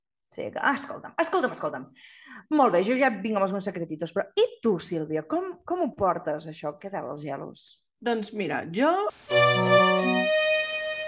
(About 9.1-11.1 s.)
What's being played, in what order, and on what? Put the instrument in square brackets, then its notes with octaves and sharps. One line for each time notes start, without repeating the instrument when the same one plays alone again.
[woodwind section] B2 [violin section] D5
[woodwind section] F#3
[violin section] D5
[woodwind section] F#3
[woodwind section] B3 [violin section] D#5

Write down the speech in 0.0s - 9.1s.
O sigui que, ah, escolta'm, escolta'm, escolta'm. Molt bé, jo ja vinc amb els meus secretitos, però i tu, Sílvia, com, com ho portes, això? Què tal, els gelos? Doncs mira, jo,